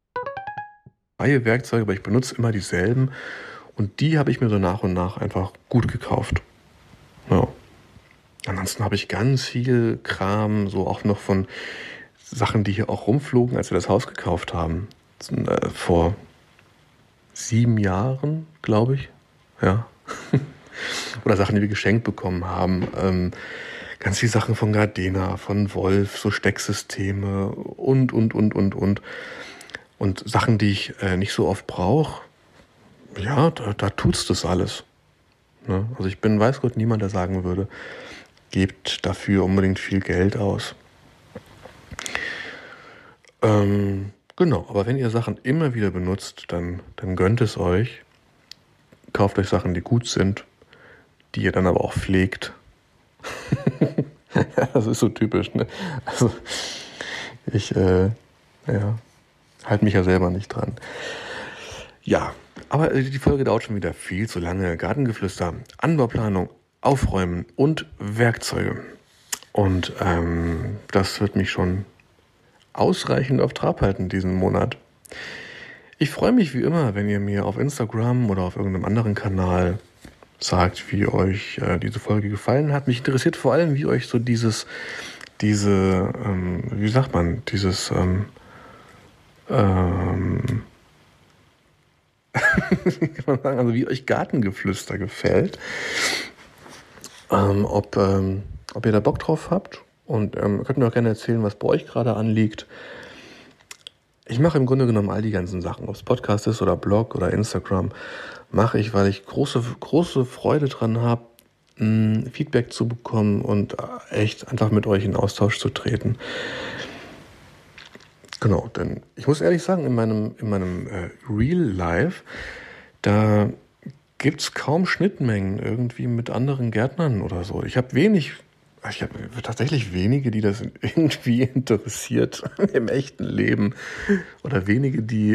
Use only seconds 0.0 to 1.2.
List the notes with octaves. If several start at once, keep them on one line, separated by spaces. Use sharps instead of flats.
B4
C#5
G5
G#5
G#5